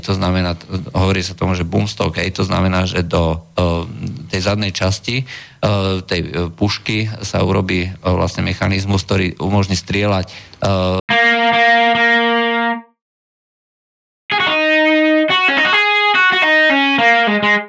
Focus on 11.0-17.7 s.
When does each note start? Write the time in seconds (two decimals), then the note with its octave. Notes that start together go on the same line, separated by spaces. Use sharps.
11.10 A#3
11.53 A#3
11.95 A#3
14.32 G#4
14.40 F#4
14.47 D#4
15.30 F#4
15.48 C#4
15.57 D#4
15.64 F#4
15.72 G#4
16.15 F#4
16.33 F#4
16.43 D#4
16.70 C#4
16.98 A#3
17.27 G#3
17.43 G#3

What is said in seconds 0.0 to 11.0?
I to znamená, hovorí sa tomu, že boomstock, aj to znamená, že do uh, tej zadnej časti uh, tej pušky sa urobí vlastne mechanizmus, ktorý umožní strieľať